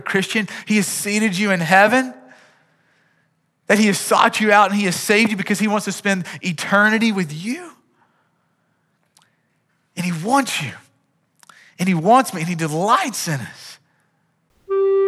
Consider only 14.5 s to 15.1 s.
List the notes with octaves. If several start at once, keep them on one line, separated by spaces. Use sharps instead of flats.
G4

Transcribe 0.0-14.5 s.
Christian, He has seated you in heaven? That He has sought you out and He has saved you because He wants to spend eternity with you? And He wants you and He wants me, and He delights in us.